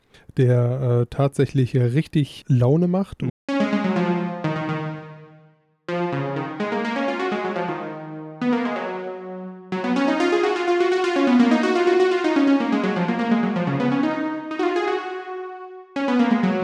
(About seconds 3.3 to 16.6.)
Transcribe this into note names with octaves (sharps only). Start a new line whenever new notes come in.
C#4
G#3
G#3
F#3
F3
D#3
D#3
D#3
F3
C#3
D#3
G#3
A#3
A#3
C#4
F4
F#4
G#3
F#3
F3
D#3
B3
A#3
G#3
F#3
F#3
B3
C#4
D#4
F4
G#4
F#4
F4
F4
F#4
F#4
F4
C#4
B3
A#3
D#4
F#4
F4
F#4
F#4
F4
D#4
C#4
C#4
A#3
G#3
F#3
F3
A#3
A#3
G#3
F#3
F3
C#3
B3
C#4
D#4
D#4
F#4
F4
G#4
F#4
C#4
B3
A#3
G#3
F#3